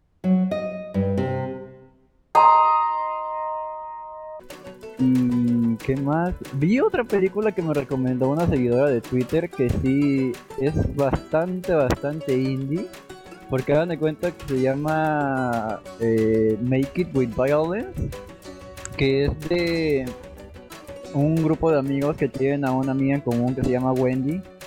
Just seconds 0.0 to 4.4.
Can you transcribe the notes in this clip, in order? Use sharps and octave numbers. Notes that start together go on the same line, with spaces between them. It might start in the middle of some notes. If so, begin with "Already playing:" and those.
F#3
D#5
G2
C3
D#5 A#5 C6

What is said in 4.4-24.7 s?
Y qué más. Vi otra película que me recomendó una seguidora de Twitter que sí es bastante, bastante indie. Porque hagan de cuenta que se llama eh, Make It With Violence. Que es de un grupo de amigos que tienen a una amiga en común que se llama Wendy,